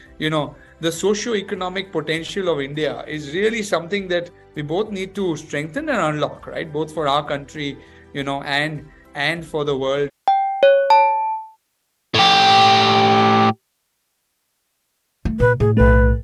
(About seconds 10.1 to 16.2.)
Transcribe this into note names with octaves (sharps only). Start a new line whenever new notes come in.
G5
C#5
A5
A2 G4
A3
A#2 B4
A2 G#4
B1 A3 B4